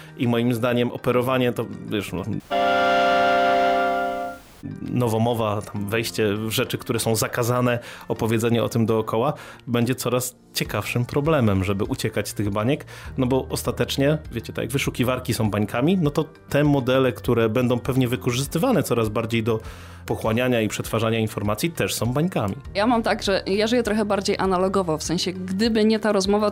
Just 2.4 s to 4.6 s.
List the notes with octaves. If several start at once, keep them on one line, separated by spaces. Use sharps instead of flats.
G3 C4 D4 F5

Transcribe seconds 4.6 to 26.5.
nowomowa, tam wejście w rzeczy, które są zakazane, opowiedzenie o tym dookoła, będzie coraz ciekawszym problemem, żeby uciekać z tych baniek, no bo ostatecznie, wiecie, tak jak wyszukiwarki są bańkami, no to te modele, które będą pewnie wykorzystywane coraz bardziej do pochłaniania i przetwarzania informacji, też są bańkami. Ja mam tak, że ja żyję trochę bardziej analogowo, w sensie gdyby nie ta rozmowa,